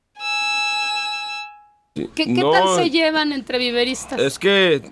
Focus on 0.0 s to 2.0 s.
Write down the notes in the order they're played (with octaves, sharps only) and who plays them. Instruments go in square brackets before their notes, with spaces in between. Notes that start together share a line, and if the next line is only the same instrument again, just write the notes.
[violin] G#5 E6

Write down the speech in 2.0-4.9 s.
Sí. ¿Qué, qué No. tal se llevan entre viveristas? Es que